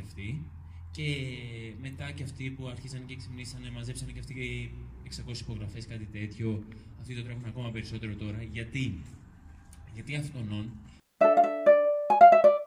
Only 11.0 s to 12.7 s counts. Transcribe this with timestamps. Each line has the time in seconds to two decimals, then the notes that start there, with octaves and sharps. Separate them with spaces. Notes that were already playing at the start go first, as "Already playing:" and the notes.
11.21 D4 A4 E5
11.37 F5
11.44 E5
11.66 D5
12.10 G#5
12.21 F5
12.32 E5
12.44 D5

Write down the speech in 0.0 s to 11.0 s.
αυτοί. Και μετά και αυτοί που αρχίσαν και ξυπνήσανε, μαζέψανε και αυτοί και 600 υπογραφές, κάτι τέτοιο. Αυτοί το τρέχουν ακόμα περισσότερο τώρα. Γιατί; Γιατί αυτονών